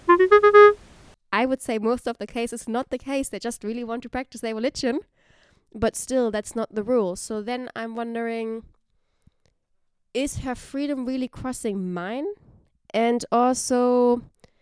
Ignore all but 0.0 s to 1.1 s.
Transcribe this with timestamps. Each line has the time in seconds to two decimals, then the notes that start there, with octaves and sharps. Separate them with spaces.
0.09 F4
0.19 F#4
0.31 G#4
0.43 G#4
0.54 G#4